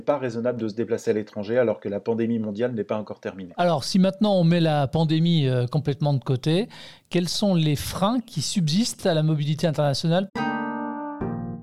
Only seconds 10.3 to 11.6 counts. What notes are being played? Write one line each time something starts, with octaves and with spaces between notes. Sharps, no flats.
D3 A3 A#3 D4 D#4 A#4 G5 B5
G#1 A#2 D#3 F3 A#3 G4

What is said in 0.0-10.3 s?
pas raisonnable de se déplacer à l'étranger alors que la pandémie mondiale n'est pas encore terminée. Alors, si maintenant on met la pandémie euh, complètement de côté, quels sont les freins qui subsistent à la mobilité internationale